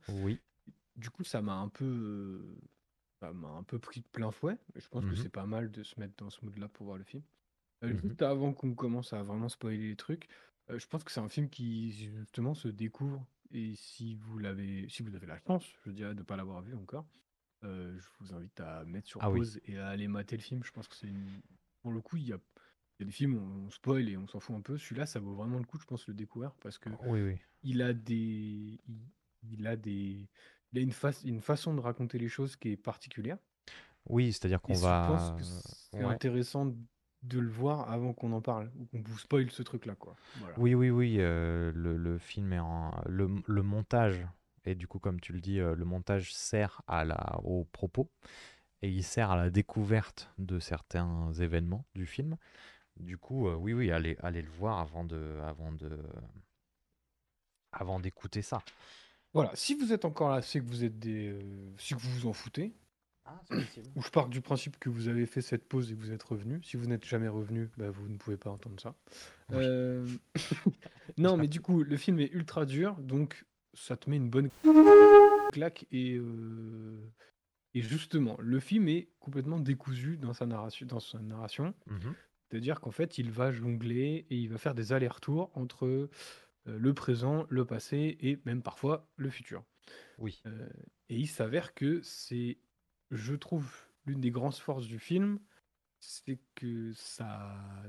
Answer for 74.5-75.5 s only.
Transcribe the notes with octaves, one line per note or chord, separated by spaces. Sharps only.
D#4
D#4
G#4